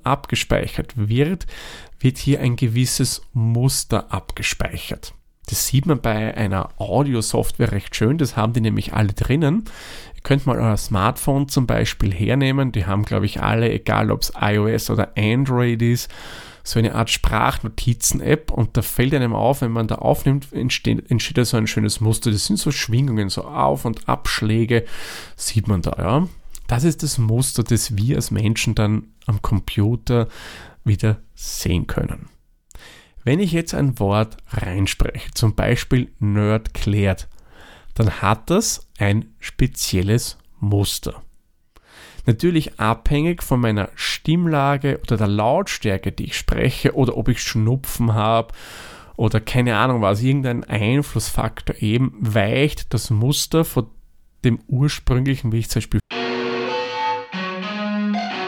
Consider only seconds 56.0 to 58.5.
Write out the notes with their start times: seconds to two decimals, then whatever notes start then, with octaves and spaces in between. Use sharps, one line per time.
56.12 B2 A#3
56.66 B4 A5
57.34 F#3
57.63 G#3
58.15 F5 F#5
58.31 E2 F#3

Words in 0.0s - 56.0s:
abgespeichert wird, wird hier ein gewisses Muster abgespeichert. Das sieht man bei einer Audio-Software recht schön, das haben die nämlich alle drinnen. Ihr könnt mal euer Smartphone zum Beispiel hernehmen, die haben glaube ich alle, egal ob es iOS oder Android ist, so eine Art Sprachnotizen-App und da fällt einem auf, wenn man da aufnimmt, entsteht, entsteht da so ein schönes Muster. Das sind so Schwingungen, so Auf- und Abschläge, sieht man da, ja. Das ist das Muster, das wir als Menschen dann am Computer wieder sehen können. Wenn ich jetzt ein Wort reinspreche, zum Beispiel Nerd klärt, dann hat das ein spezielles Muster. Natürlich abhängig von meiner Stimmlage oder der Lautstärke, die ich spreche oder ob ich Schnupfen habe oder keine Ahnung was, irgendein Einflussfaktor eben weicht das Muster von dem ursprünglichen, wie ich zum Beispiel